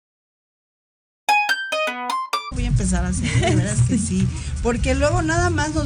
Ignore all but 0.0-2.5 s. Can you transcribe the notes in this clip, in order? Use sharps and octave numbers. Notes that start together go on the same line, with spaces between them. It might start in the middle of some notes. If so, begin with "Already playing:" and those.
G#5
G6
D#5
B3
C6
D6